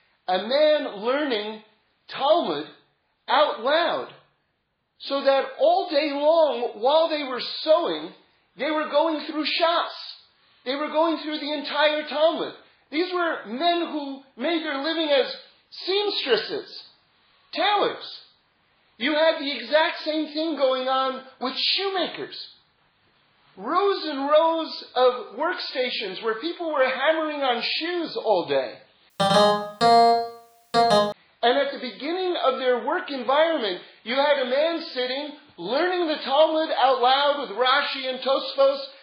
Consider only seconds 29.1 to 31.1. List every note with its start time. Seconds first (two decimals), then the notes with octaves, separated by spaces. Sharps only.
29.20 G3
29.30 G3
29.34 G#3
29.81 A#3
30.74 A#3
30.91 G#3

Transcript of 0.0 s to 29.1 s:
a man learning Talmud out loud so that all day long, while they were sewing, they were going through Shas. They were going through the entire Talmud. These were men who made their living as seamstresses, tailors. You had the exact same thing going on with shoemakers. Rows and rows of workstations where people were hammering on shoes all day.